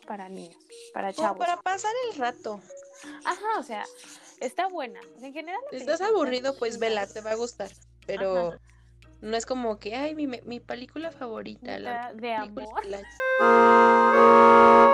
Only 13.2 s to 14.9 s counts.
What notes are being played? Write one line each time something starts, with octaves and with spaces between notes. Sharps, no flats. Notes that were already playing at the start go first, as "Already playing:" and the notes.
Already playing: C5
A#3 F4 G#4
A#3 F4 G#4 C#5